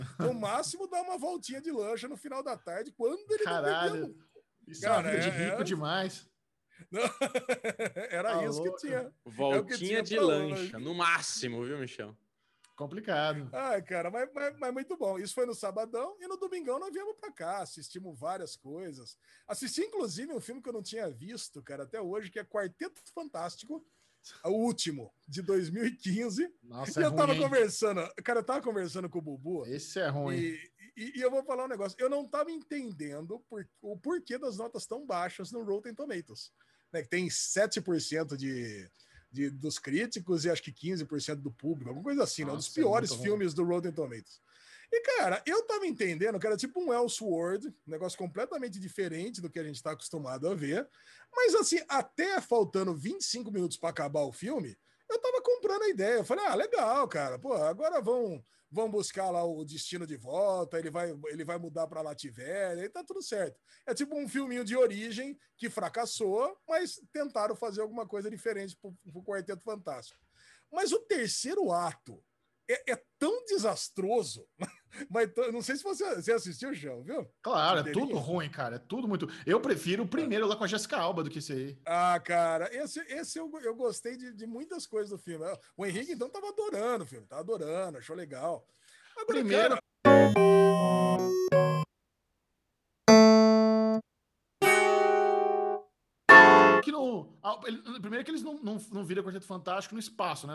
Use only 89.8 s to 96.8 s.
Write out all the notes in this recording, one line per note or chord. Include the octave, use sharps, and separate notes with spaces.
A2 G#3 C#4 F#4 G#4 A#4 C#5 D5
F3 G4 D#5 G5 C6
B2 F#3
F#4
B2 D#3 F#3 C#5 C6
A3
G#3 F#4 G4
G2 F3 A3 B3 G#4 A5 C#6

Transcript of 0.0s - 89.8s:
No máximo, dar uma voltinha de lancha no final da tarde, quando ele Caralho, isso cara, é, de rico é... demais. Não, era tá isso louco. que tinha. Voltinha que tinha de lancha, no máximo, viu, Michel? Complicado. Ai, cara, mas, mas, mas, muito bom. Isso foi no sabadão e no domingão nós viemos para cá, assistimos várias coisas. Assisti, inclusive, um filme que eu não tinha visto, cara, até hoje, que é Quarteto Fantástico o último, de 2015. Nossa, e é eu tava ruim, conversando, cara, eu tava conversando com o Bubu. Esse é ruim. E, e, e, eu vou falar um negócio. Eu não tava entendendo por, o porquê das notas tão baixas no Rotten Tomatoes. Né, que tem 7% de, de, dos críticos e acho que 15% do público, alguma coisa assim, Nossa, né? Um dos piores é filmes do Rotten Tomatoes. E, cara, eu tava entendendo que era tipo um Elseworld, um negócio completamente diferente do que a gente tá acostumado a ver. Mas, assim, até faltando 25 minutos para acabar o filme, eu tava comprando a ideia. Eu falei, ah, legal, cara. Pô, agora vão, vão buscar lá o destino de volta, ele vai, ele vai mudar para Lativéria, e tá tudo certo. É tipo um filminho de origem que fracassou, mas tentaram fazer alguma coisa diferente pro, pro Quarteto Fantástico. Mas o terceiro ato é, é tão desastroso. Mas não sei se você, você assistiu, João, viu? Claro, é tudo ruim, cara. É tudo muito. Eu prefiro o primeiro lá com a Jessica Alba do que esse aí. Ah, cara, esse, esse eu, eu gostei de, de muitas coisas do filme. O Henrique, então, tava adorando o filme, tava adorando, achou legal. Agora, primeiro cara...